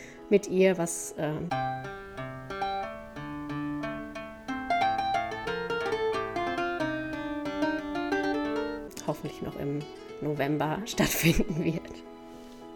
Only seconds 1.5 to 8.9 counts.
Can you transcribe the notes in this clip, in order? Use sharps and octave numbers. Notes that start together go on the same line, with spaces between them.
C3 G5
G3
C3
G3
G5
A3
D3
D3
A3
A3
C4
F5
A2 G5
G5
A2 F5
A4
F3 A#4
A#4
A2
G4
A4
A2 G4
F4
C4
F4
C3 D#4
D4
G3 D4
D#4
D4
F4
D4 G4
G4
A4
A3
A#4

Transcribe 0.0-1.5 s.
mit ihr, was äh,